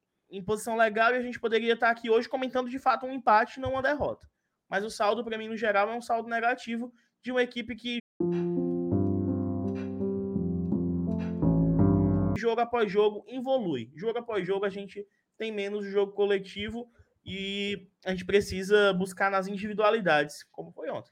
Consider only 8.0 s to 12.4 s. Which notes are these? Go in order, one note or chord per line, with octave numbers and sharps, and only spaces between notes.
F3
C4
G2
C4
G3
G3
F2
F2
A3
A1
G2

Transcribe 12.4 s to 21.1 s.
jogo após jogo evolui. Jogo após jogo a gente tem menos jogo coletivo e a gente precisa buscar nas individualidades, como foi ontem.